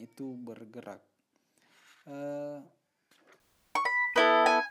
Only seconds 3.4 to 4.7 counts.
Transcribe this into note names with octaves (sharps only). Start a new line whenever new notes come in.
C#6
B5
B3 E4 A4
G#5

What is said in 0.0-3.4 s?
itu bergerak. Uh,